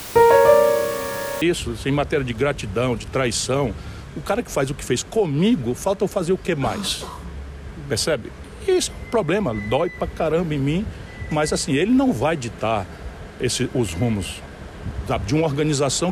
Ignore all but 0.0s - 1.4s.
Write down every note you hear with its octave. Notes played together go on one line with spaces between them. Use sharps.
A#4
C#5
D5